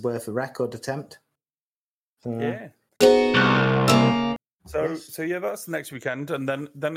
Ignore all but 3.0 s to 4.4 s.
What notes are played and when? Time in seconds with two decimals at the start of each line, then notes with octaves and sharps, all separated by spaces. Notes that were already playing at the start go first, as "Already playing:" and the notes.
3.01 B3 D#4 F#4 G#4 C5
3.35 C2 C#6 F#6
3.88 C#3 A#3 E5 E6